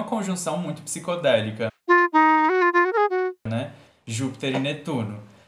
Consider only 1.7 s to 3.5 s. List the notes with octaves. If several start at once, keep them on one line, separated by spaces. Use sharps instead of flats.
F4
D#4
F#4
F4
F4
F#4
A#4
G#4
F#4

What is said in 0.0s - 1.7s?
conjunção muito psicodélica,